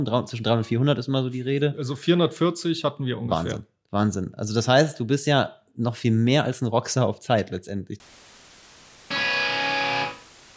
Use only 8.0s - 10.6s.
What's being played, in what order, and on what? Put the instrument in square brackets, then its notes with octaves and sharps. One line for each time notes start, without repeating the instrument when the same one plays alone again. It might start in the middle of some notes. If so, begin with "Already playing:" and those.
[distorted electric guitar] C#4 B4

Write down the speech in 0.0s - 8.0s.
Drei, zwischen 300 und 400 ist mal so die Rede. Also 440 hatten wir ungefähr. Wahnsinn. Wahnsinn. Also das heißt, du bist ja noch viel mehr als ein Rockstar auf Zeit letztendlich.